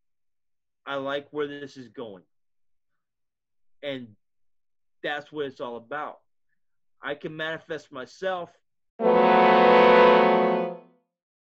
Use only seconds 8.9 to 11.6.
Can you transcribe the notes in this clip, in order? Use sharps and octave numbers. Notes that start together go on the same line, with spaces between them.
F3 F#3 A3 B3 B4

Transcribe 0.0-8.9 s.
I like where this is going. And that's what it's all about. I can manifest myself,